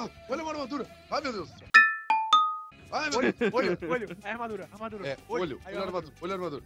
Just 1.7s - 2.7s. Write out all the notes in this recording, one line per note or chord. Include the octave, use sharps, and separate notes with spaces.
E6 A6 A#6 D#7
A5
D#6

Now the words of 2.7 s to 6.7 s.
Ai, meu Olho, Deus. olho, olho. É a armadura, armadura. É, olho, a a armadura, olha a armadura.